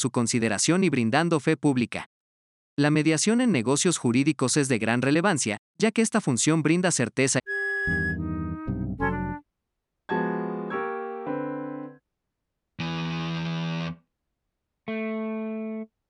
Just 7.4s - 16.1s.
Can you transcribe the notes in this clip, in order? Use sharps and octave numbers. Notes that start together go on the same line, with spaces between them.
G4 G#6
E2 G2 D#3
D#4
B1 G2 C3
F1 F#3 C#4 A4 C6
D4
F3 G#3 B3 F#4 A5 G#6
A#3 G4 A#4 C#6 E6 G#6
D3 C4 B4
E2 E3
A3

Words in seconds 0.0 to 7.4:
su consideración y brindando fe pública. La mediación en negocios jurídicos es de gran relevancia, ya que esta función brinda certeza